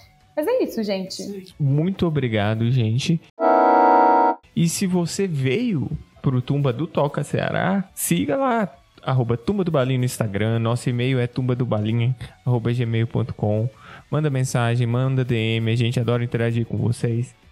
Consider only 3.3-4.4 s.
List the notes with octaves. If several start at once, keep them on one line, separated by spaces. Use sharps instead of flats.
B3 C#4 D#4 E4 A#4 E5